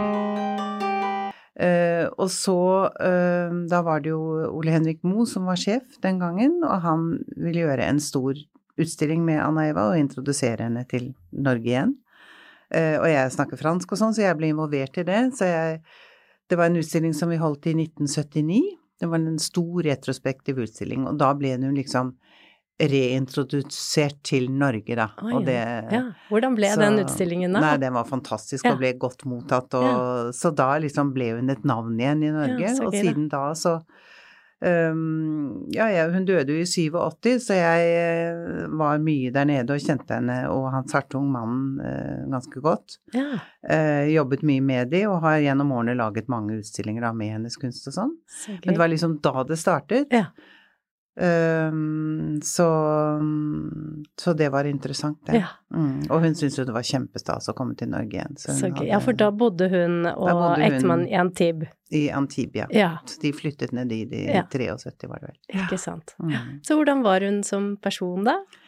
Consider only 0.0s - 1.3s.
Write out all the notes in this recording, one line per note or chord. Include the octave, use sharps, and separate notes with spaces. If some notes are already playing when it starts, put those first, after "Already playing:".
Already playing: G#3 G4
B4
G5
D5
G4
B4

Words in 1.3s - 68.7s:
Uh, og så, uh, da var det jo Ole Henrik Moe som var sjef den gangen, og han ville gjøre en stor utstilling med Anna Eva og introdusere henne til Norge igjen. Uh, og jeg snakker fransk og sånn, så jeg ble involvert i det. Så jeg, det var en utstilling som vi holdt i 1979. Det var en stor retrospektiv utstilling, og da ble hun liksom reintrodusert til Norge, da. Oh, ja. Det, ja. Hvordan ble så, den utstillingen da? Nei, den var fantastisk ja. og ble godt mottatt, og så da liksom ble hun et navn igjen i Norge, og siden da så ja, hun døde jo i 87, så jeg uh, var mye der nede og kjente henne og Hans Hartung, mannen, uh, ganske godt. Uh, jobbet mye med de, og har gjennom årene laget mange utstillinger da, med hennes kunst og sånn. Så Men det var liksom da det startet. Ja. Um, så, så, det var interessant, det. Ja. Mm. Og hun syntes jo det var kjempestas å komme til Norge igjen. Så, så hadde, ja, for da bodde hun og ektemann i Antib. I Antib, ja. ja. De flyttet ned dit i ja. 73, var det vel. Ikke sant. Mm. Så hvordan var hun som person, da?